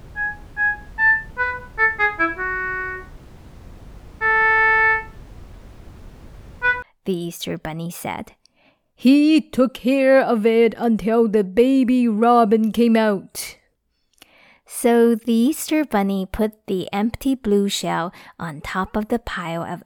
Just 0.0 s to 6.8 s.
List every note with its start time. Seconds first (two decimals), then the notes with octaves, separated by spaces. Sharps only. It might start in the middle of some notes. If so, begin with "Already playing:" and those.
0.17 G#5
0.57 G#5
0.98 A5
1.39 B4
1.78 A4
1.99 G#4
2.19 E4
2.39 F#4
4.22 A4
6.63 B4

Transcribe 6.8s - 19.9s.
the Easter Bunny said. He took care of it until the baby robin came out. So the Easter Bunny put the empty blue shell on top of the pile of